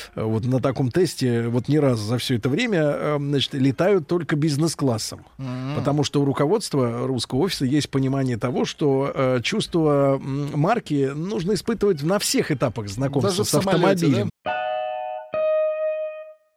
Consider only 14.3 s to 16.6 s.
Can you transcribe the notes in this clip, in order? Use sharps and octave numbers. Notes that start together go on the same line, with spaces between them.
D#5 F#5 A5
D#5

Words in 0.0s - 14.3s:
э, вот на таком тесте, вот ни разу за все это время, э, значит, летают только бизнес-классом. М. Потому что у руководства русского офиса есть понимание того, что э, чувство марки нужно испытывать на всех этапах знакомства Даже с автомобилем.